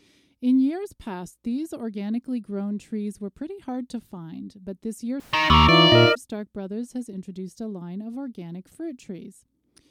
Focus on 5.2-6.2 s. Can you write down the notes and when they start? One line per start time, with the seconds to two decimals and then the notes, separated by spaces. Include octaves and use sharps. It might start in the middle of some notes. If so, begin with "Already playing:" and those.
5.33 D#3 D#4
5.50 D#2 B3 A#4 C#6 D6 E6
5.69 E3 D#4 F4 D5 E5
5.92 A#2 A#4 D#5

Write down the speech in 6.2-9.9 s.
Stark Brothers has introduced a line of organic fruit trees.